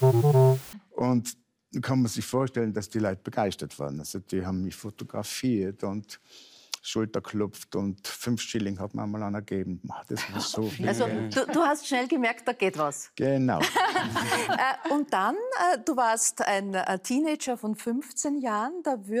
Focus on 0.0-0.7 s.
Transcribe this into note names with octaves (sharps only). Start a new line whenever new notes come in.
C3
A#2
D3
C3